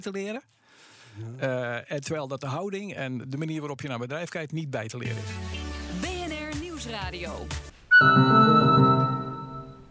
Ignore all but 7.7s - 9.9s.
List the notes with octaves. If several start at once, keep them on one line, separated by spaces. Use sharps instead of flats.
F#6
C2 E6
C3
A3
D#3
C2
C3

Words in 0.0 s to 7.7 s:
te leren. Ja. Uh, terwijl dat de houding en de manier waarop je naar bedrijf kijkt niet bij te leren is. BNR Nieuwsradio.